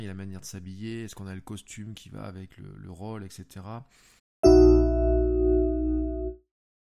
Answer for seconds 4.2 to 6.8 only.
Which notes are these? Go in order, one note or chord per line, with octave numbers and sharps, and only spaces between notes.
A#1 D#4 F#4 E5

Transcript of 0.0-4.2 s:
il y a la manière de s'habiller, est-ce qu'on a le costume qui va avec le, rôle, etc.